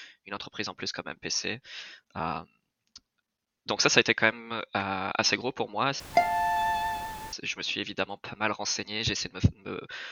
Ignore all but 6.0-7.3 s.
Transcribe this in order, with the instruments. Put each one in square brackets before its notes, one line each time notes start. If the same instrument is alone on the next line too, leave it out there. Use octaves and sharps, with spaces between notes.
[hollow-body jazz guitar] F5 [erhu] A5